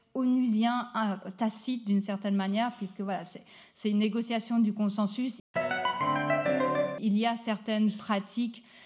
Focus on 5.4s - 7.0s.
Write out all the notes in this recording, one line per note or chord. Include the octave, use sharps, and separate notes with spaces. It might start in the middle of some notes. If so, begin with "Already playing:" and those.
F#3 B3 E5
F#5
B5
D3 A3 C4 C6
G5
E5
D3 F#3 C4 D5
C5
D5